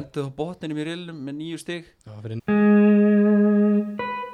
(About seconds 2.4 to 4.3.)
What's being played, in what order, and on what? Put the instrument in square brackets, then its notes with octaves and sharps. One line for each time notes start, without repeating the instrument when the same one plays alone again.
[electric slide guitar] G#3
B4